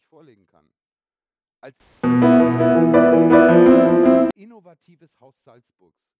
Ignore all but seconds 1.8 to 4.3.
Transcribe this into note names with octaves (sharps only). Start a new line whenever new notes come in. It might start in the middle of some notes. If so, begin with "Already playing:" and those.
B2
B3 E4
B2
B3 E4
E3
B3 E4 B4 D5
E3
B3 E4 B4 D5
F3
C4 E4
F3
C4 E4